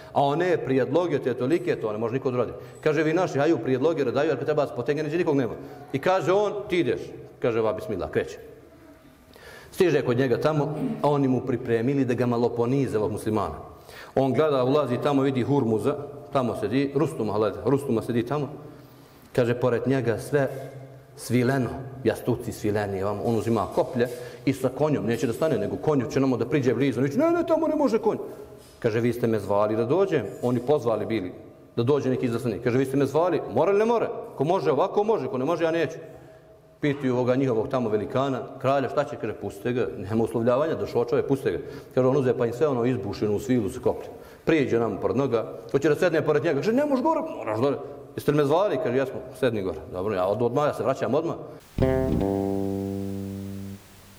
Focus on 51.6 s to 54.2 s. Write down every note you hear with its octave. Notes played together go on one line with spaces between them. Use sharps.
D#1 C3
A#1 D#2
G2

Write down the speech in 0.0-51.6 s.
A one prijedloge, te tolike, to ne može niko da radi. Kaže, vi naši, haju prijedloge, da daju, jer treba se potegne, neće nikog nema. I kaže on, ti ideš. Kaže, va, bismila, kreće. Stiže kod njega tamo, a oni mu pripremili da ga malo ponize ovog muslimana. On gleda, ulazi tamo, vidi Hurmuza, tamo sedi, Rustuma, gleda, Rustuma sedi tamo. Kaže, pored njega sve svileno, jastuci svileni, vam, on uzima koplje i sa konjom, neće da stane, nego konju će namo da priđe blizu, neće, ne, ne, tamo ne može konj. Kaže, vi ste me zvali da dođem, oni pozvali bili da dođe neki izaslanik. Kaže, vi ste me zvali, mora li ne more? Ko može ovako, može, ko ne može, ja neću. Pitaju ovoga njihovog tamo velikana, kralja, šta će, kaže, puste ga, nema uslovljavanja, došao čovjek, puste ga. Kaže, on uze pa im sve ono izbušeno u svilu se koplje. Prijeđe nam pored noga, hoće da sedne pored njega, kaže, ne možeš gore, moraš gore. Jeste li me zvali? Kaže, jesmo, sedni gore. Dobro, ja od odmah, ja se vraćam odmah.